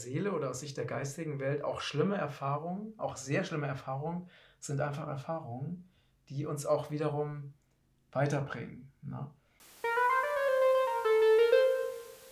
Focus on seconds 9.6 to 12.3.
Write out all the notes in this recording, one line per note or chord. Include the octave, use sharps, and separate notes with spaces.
A#4
B4
C5
D5
C#5
C5
C5
C5
A#4
A4
A4
A#4
C5